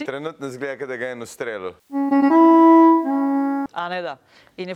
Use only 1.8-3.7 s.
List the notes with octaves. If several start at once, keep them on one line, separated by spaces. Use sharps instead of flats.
C#4
C#4
C#4
E4
C#4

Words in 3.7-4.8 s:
A ne da. In je